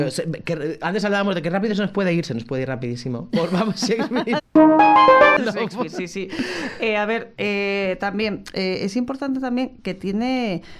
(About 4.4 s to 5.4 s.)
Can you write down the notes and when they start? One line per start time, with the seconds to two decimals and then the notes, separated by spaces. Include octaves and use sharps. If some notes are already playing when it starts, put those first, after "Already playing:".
4.55 D#4
4.79 G#5
4.96 C6
5.08 C5
5.21 D5